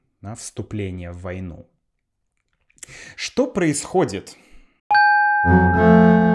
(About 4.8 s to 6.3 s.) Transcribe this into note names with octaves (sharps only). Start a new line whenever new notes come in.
G#5 G6
F2 F#3
F3 A3